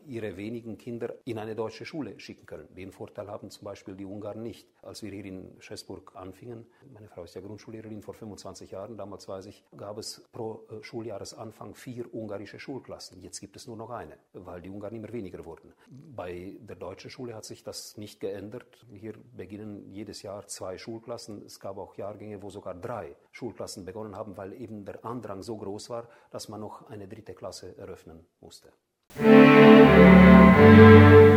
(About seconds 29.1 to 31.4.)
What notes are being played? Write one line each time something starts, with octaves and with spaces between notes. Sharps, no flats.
D3 A3 C4
D2 C3 F#3
G2 D3 A3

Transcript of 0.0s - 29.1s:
ihre wenigen Kinder in eine deutsche Schule schicken können. Den Vorteil haben zum Beispiel die Ungarn nicht. Als wir hier in Schäßburg anfingen, meine Frau ist ja Grundschullehrerin vor 25 Jahren, damals weiß ich, gab es pro äh, Schuljahresanfang vier ungarische Schulklassen. Jetzt gibt es nur noch eine, weil die Ungarn immer weniger wurden. Bei der deutschen Schule hat sich das nicht geändert. Hier beginnen jedes Jahr zwei Schulklassen. Es gab auch Jahrgänge, wo sogar drei Schulklassen begonnen haben, weil eben der Andrang so groß war, dass man noch eine dritte Klasse eröffnen musste.